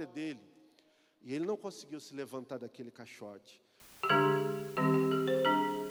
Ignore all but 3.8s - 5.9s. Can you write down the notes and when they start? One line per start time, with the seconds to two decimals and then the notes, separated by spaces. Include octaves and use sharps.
4.03 G4
4.09 D3 G#3 D4 G#4
4.77 D#3 G3 C4 G4
4.94 G4
5.11 G#4
5.28 C5
5.45 G3 D4 G#4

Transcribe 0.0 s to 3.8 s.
dele. E ele não conseguiu se levantar daquele caixote.